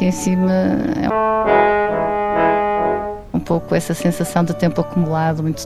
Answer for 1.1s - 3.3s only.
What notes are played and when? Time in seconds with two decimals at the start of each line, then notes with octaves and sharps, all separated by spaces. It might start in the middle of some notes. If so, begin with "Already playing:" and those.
Already playing: A3
1.43 F#2 C#3 E3 G#3
1.87 A1 G#2 E3 G#3
2.31 A1 G#2 E3
2.74 E3
2.79 F#2